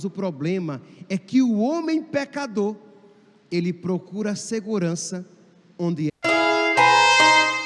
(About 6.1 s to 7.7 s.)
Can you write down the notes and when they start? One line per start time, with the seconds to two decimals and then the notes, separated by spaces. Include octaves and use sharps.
6.24 E4 G#4 F5
6.77 B4 C5 G#5 A#5
7.20 D#4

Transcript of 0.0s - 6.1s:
o problema é que o homem pecador, ele procura segurança onde